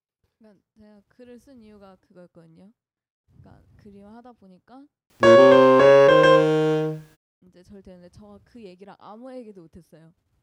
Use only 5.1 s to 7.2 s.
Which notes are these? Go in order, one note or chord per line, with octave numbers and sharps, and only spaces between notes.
A#2 C#5
C3
C5
C#3 C#5
D#3 C5
C5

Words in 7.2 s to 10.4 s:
이제 절 되는데 저가 그 얘기를 아무에게도 못했어요.